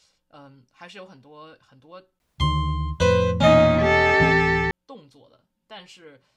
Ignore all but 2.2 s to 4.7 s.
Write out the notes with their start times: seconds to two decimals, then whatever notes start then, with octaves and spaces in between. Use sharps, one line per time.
2.40 D2 D3 D#3 C6
3.00 F2 A2 B4 C5
3.40 E1 A#2 E3 B3 C#4 D#4 D#5
3.81 G4 A4
4.20 D1 E3 C4